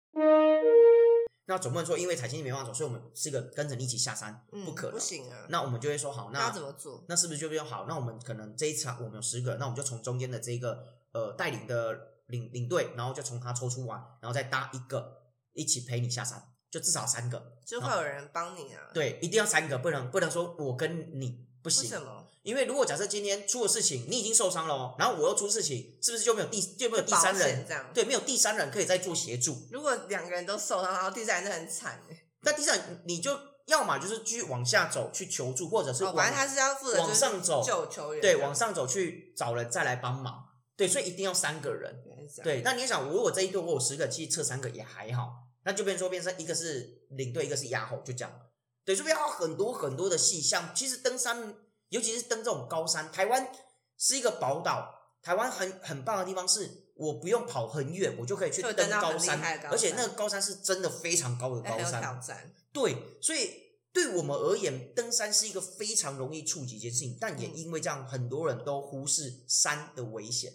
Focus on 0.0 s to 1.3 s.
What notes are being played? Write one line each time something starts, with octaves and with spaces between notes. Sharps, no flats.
D#4
A#4